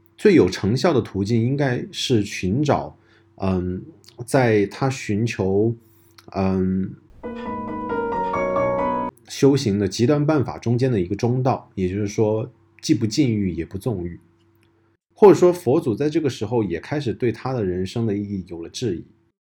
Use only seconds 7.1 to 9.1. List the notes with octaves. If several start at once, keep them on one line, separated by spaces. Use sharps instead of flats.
A#3 B4 B5
G#2 B4 B5
D#3 B4 B5
C#4 A#4 A#5
F#3 A#4 A#5
B1 C#5 C#6
B2 C#5 C#6
B3 B4 B5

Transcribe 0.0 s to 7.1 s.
最有成效的途径应该是寻找，嗯，在他寻求，嗯，